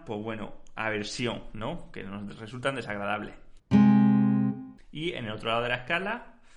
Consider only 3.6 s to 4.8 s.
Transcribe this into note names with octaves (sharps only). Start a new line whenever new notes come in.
C3 G#3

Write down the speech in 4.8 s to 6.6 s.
Y en el otro lado de la escala,